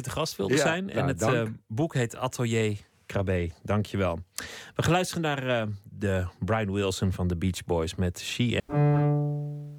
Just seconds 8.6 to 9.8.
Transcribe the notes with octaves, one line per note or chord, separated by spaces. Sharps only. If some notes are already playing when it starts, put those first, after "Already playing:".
D3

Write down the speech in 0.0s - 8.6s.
te gast wilde Ja, zijn. En nou, het dank. eh, boek heet Atelier Krabbe. Dankjewel. We gaan luisteren naar de Brian Wilson van The Beach Boys... met She